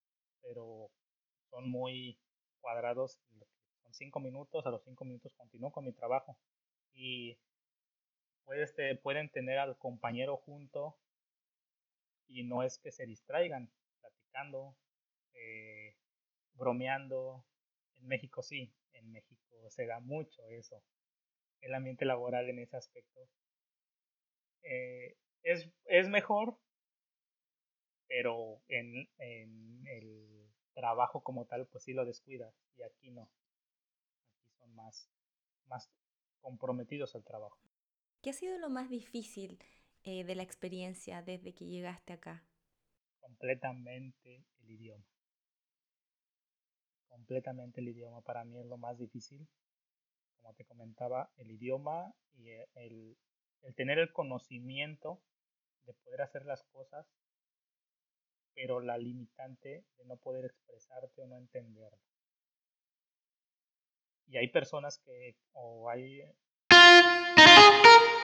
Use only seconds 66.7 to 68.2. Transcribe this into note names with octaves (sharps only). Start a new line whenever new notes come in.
F4
D#4
F4
G#4
A#4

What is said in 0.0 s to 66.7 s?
pero son muy cuadrados, son 5 minutos, a los 5 minutos continúo con mi trabajo y puedes, pueden tener al compañero junto y no es que se distraigan platicando, eh, bromeando. En México sí, en México se da mucho eso. El ambiente laboral en ese aspecto eh, es, es, mejor, pero en, en, el trabajo como tal, pues sí lo descuidas y aquí no. Aquí son más, más comprometidos al trabajo. ¿Qué ha sido lo más difícil eh, de la experiencia desde que llegaste acá? Completamente el idioma completamente el idioma. Para mí es lo más difícil. Como te comentaba, el idioma y e, el, tener el conocimiento de poder hacer las cosas, pero la limitante de no poder expresarte o no entenderlo. Y hay personas que, o hay,